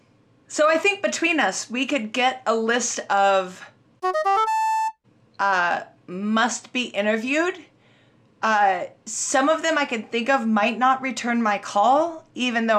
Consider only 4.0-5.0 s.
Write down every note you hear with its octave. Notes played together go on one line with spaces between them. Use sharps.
F#4
D#5
G4
A4
A5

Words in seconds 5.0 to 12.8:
uh, must be interviewed. Uh, some of them I can think of might not return my call, even though